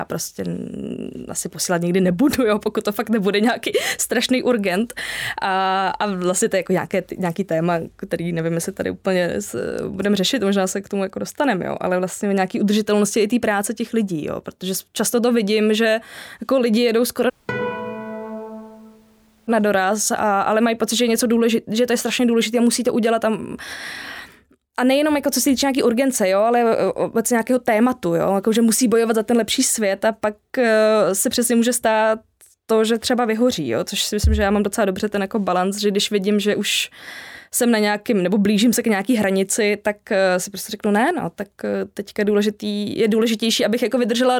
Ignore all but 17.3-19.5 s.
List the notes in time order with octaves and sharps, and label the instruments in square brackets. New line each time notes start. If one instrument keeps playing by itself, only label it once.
[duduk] A3 [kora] B4